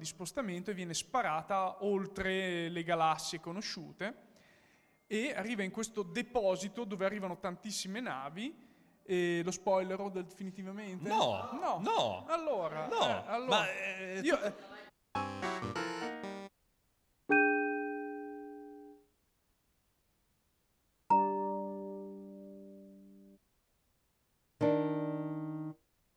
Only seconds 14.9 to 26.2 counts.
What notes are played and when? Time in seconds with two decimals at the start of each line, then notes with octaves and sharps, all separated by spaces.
15.15 G2 C4 G#5 C#6 E6
15.42 F#3 E4 F#4 G4 C#5 F#5
15.62 G2 A#2 D6
15.76 E3 F3 A4 A#4 F#6
16.01 A#3 D#4 F#5
16.23 G3
17.29 D4 G#4 G5 G6 D#7
21.10 G3 D4 D5 A#5
24.61 D#3 D4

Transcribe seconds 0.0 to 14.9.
di spostamento e viene sparata oltre le galassie conosciute e arriva in questo deposito dove arrivano tantissime navi. E lo spoilerò definitivamente? No, no, no, Allora, no, eh, allora ma, eh, io, eh,